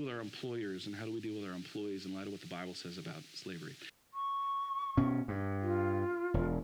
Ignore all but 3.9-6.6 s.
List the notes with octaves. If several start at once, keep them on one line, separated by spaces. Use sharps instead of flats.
C#6
B2 C#4
G2
F4
E1